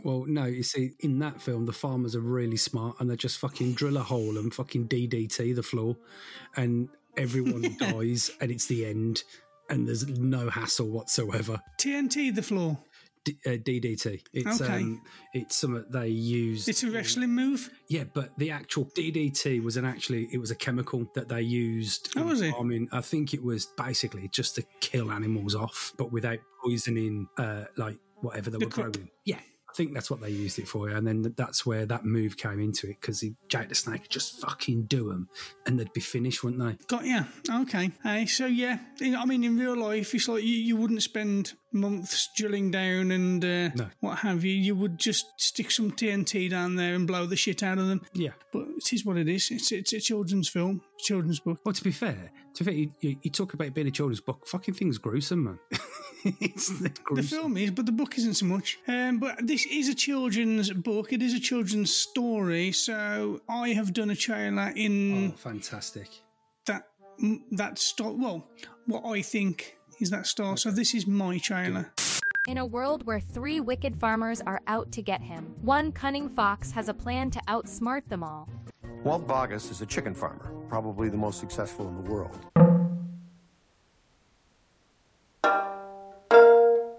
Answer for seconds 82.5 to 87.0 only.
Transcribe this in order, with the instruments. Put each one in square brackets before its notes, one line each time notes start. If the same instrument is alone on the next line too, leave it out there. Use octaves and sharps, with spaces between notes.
[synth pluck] E3 F3
[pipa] G3
A#3 F5